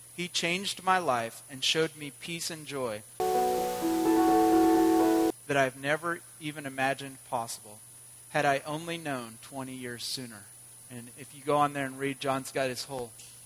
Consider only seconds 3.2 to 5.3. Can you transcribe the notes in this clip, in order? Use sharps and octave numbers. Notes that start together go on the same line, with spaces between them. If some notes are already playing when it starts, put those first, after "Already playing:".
Already playing: F#3 F#4 A4
B3
F#3
E4
E4 A4
F#4
F#3 A4
E4 F#4
A4
F#3 F#4
A3 B4 E5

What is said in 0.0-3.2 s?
He changed my life and showed me peace and joy